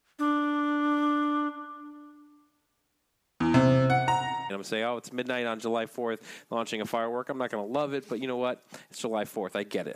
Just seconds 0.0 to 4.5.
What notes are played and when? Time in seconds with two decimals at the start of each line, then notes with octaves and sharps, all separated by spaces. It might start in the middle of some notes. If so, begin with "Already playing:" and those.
0.19 D4
3.40 E2
3.54 C3
3.90 F#5
4.08 A#5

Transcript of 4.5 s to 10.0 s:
I'm going to say, oh, it's midnight on July Fourth, launching a firework. I'm not going to love it, but you know what? It's July Fourth. I get it.